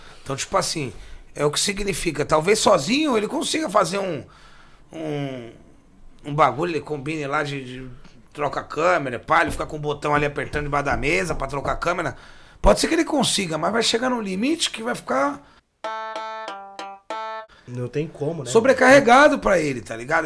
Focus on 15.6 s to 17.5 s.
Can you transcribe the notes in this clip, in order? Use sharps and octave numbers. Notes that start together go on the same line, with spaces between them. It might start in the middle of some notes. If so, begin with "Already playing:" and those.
A3
A3
G3
G3
A3